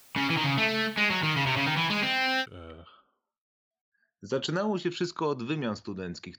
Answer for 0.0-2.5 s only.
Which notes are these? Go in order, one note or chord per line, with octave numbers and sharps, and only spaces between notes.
C#3
E3
D#3
C#3
A3
G#3
F#3
D#3
C#3
C3
C#3
D#3
E3
G#3
C4